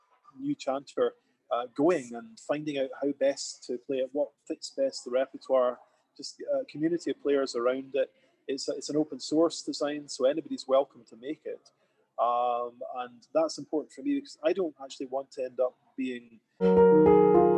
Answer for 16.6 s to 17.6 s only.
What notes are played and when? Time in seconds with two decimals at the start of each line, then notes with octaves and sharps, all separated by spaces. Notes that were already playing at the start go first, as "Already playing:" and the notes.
Already playing: F#3 A#4
16.77 A#4
16.91 D#3
17.06 G#4
17.34 F4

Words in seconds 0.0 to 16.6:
new chanter uh, going and finding out how best to play it, what fits best the repertoire. Just a community of players around it. It's it's an open source design, so anybody's welcome to make it. Um, and that's important for me because I don't actually want to end up being